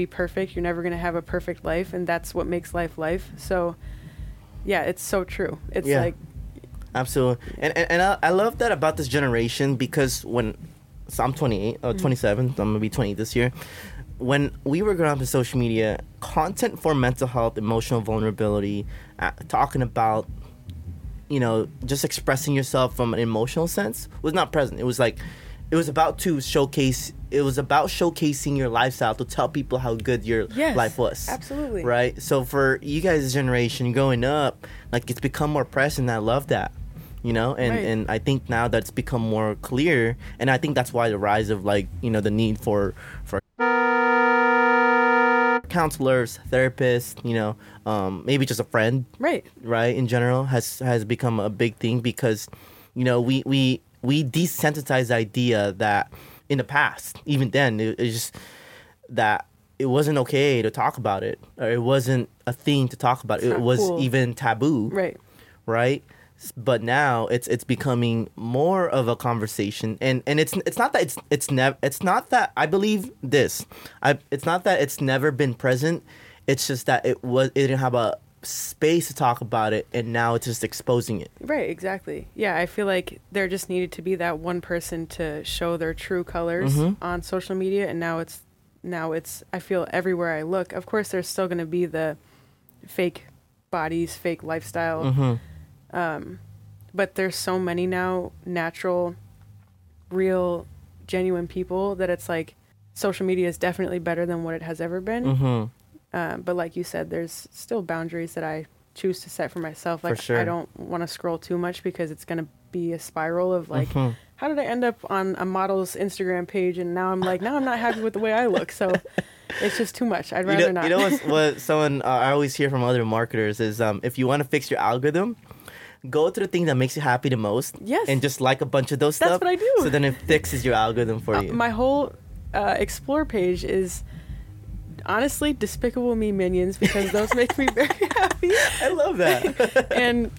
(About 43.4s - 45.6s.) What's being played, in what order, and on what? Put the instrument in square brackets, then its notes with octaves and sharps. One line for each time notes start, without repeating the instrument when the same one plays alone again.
[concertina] B3 A#4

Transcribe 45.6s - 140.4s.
counselors therapists you know um maybe just a friend right. right in general has has become a big thing because you know we we we desensitize the idea that in the past even then it, it's just that it wasn't okay to talk about it or it wasn't a thing to talk about. It's it was cool. even taboo. Right. Right but now it's it's becoming more of a conversation and and it's it's not that it's it's never it's not that i believe this i it's not that it's never been present it's just that it was it didn't have a space to talk about it and now it's just exposing it Right, exactly. Yeah, I feel like there just needed to be that one person to show their true colors Mhm. on social media and now it's now it's I feel everywhere I look. Of course there's still going to be the fake bodies, fake lifestyle. mm-hmm. Um but there's so many now natural real genuine people that it's like social media is definitely better than what it has ever been. Mm-hmm. Um, but like you said, there's still boundaries that I choose to set for myself. For Like sure. I don't want to scroll too much because it's gonna be a spiral of like, Mhm. how did I end up on a model's Instagram page and now I'm like, now I'm not happy with the way I look. So it's just too much. I'd you rather know, not. you know what's, what someone uh, I always hear from other marketers is um, if you want to fix your algorithm, go to the thing that makes you happy the most, Yes. and just like a bunch of those That's stuff. what I do. So then it fixes your algorithm for Uh, you. my whole uh, explore page is honestly despicable me minions because those make me very happy. I love that. and